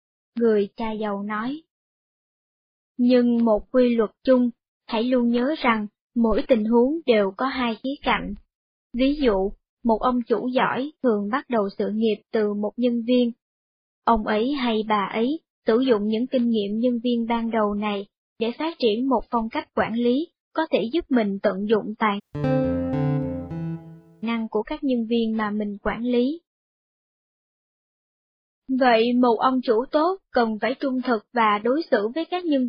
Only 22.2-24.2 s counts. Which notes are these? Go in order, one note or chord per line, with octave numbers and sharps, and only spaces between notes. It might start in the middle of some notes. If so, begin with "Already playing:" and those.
D3
C4
F2
D3
F2
E3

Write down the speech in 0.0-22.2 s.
Người cha giàu nói. Nhưng một quy luật chung, hãy luôn nhớ rằng mỗi tình huống đều có hai khía cạnh. Ví dụ, một ông chủ giỏi thường bắt đầu sự nghiệp từ một nhân viên. Ông ấy hay bà ấy sử dụng những kinh nghiệm nhân viên ban đầu này để phát triển một phong cách quản lý có thể giúp mình tận dụng tài